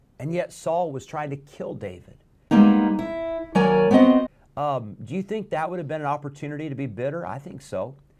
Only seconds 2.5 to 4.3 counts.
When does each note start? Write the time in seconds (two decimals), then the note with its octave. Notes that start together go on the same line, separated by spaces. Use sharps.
2.51 G3 G#3 A#3 B3 D#4
2.99 E4
3.55 D#2 F#3 A#4 C#5 D5 G#5
3.91 B3 C4 F#4 D#5 F#5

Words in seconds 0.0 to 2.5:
And yet Saul was trying to kill David.